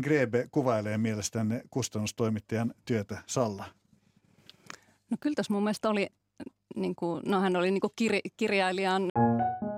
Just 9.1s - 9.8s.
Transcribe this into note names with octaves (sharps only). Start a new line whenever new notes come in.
A#2 G#5
F#5
G#3